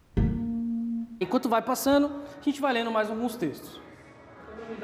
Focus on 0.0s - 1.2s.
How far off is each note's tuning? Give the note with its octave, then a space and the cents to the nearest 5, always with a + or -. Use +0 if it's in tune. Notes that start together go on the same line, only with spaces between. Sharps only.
A#3 -10 D4 +0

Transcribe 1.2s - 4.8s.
Enquanto vai passando, a gente vai lendo mais alguns textos.